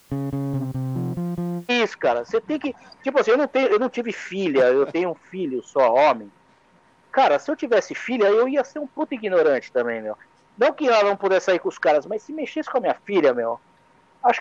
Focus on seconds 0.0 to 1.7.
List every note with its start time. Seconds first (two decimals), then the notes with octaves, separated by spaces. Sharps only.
0.12 C#3
0.33 C#3
0.53 C3
0.74 C3
0.96 F3
1.17 F3
1.38 F3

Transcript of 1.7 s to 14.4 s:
isso, cara. Você tem que. Tipo assim, eu não, tenho, eu não tive filha, eu tenho um filho só, homem. Cara, se eu tivesse filha, eu ia ser um puto ignorante também, meu. Não que ela não pudesse sair com os caras, mas se mexesse com a minha filha, meu Acho